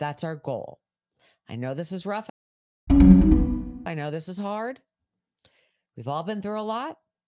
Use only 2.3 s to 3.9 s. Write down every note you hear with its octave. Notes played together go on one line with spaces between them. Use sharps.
C#4
F#3
D4
D#4
B3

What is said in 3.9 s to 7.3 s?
I know this is hard. We've all been through a lot,